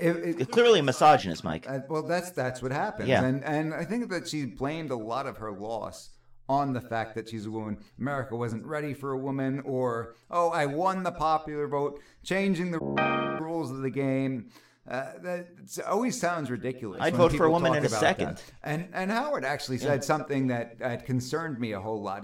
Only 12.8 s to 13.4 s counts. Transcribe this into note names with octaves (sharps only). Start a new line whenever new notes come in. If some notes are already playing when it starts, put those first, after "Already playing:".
Already playing: C#2
A#3 D#5 G5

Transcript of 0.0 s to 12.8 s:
It- it- Clearly a misogynist, Mike. Uh, well, that's that's what happens. Yeah. And and I think that she blamed a lot of her loss on the fact that she's a woman. America wasn't ready for a woman, or oh, I won the popular vote, changing the